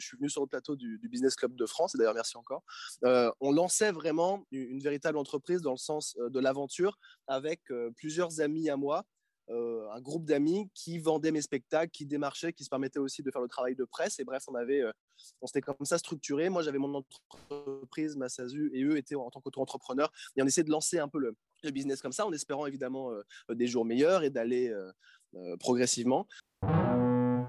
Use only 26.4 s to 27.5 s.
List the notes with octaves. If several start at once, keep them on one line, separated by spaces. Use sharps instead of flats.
G2
D#3
E3
F#3
B2